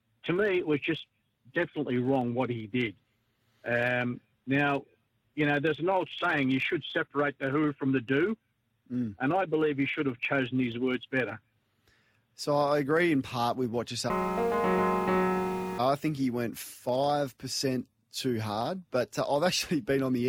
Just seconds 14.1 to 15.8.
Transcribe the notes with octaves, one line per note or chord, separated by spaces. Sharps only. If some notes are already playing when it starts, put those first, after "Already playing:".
Already playing: F#3 G#3
A#3
G#3
F#3
G#3
F#3